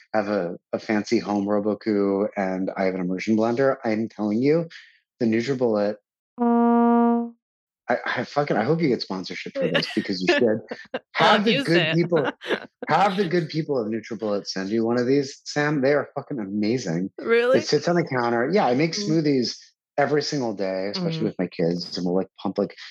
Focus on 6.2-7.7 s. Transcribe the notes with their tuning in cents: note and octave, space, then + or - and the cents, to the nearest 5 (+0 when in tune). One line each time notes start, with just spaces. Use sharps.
A#3 +15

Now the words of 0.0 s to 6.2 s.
have a, a fancy home Robot Coupe, and I have an immersion blender. I'm telling you, the NutriBullet